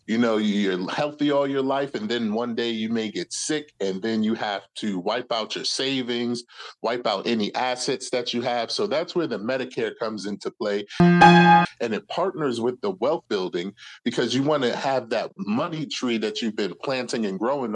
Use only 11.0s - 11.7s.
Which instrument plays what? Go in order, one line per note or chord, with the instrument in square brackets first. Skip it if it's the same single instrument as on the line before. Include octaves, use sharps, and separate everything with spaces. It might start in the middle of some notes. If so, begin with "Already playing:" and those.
Already playing: [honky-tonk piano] F3
F3 G#5